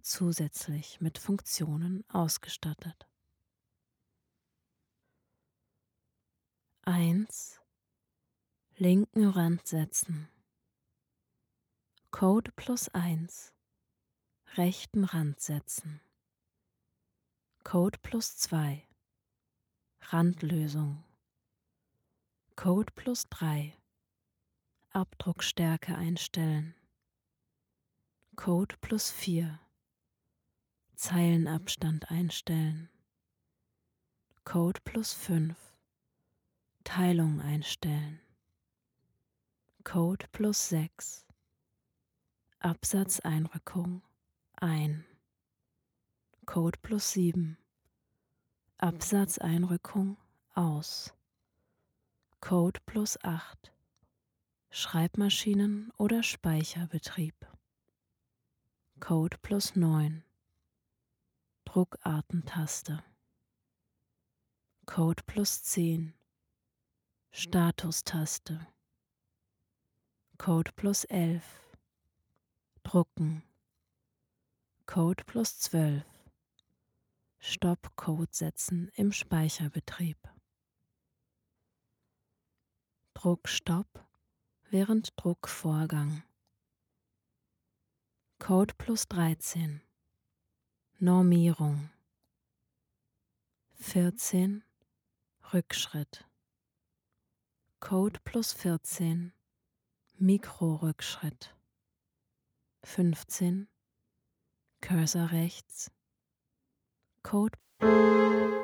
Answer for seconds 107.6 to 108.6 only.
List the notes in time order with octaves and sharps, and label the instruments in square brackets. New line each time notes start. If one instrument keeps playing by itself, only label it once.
[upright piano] A3 [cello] G#4 C5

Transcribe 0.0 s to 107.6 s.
zusätzlich mit Funktionen ausgestattet. 1. Linken Rand setzen. Code plus 1 rechten Rand setzen. Code plus 2 Randlösung. Code plus 3 Abdruckstärke einstellen. Code plus 4 Zeilenabstand einstellen. Code plus 5 Teilung einstellen. Code plus 6 Absatzeinrückung ein. Code plus 7. Absatzeinrückung aus. Code plus 8. Schreibmaschinen- oder Speicherbetrieb. Code plus 9. Druckartentaste. Code plus 10. Statustaste. Code plus 11. Drucken. Code plus 12. Stopp-Code setzen im Speicherbetrieb. Druckstopp während Druckvorgang. Code plus 13. Normierung. 14. Rückschritt. Code plus 14. Mikrorückschritt. 15. Cursor rechts. Code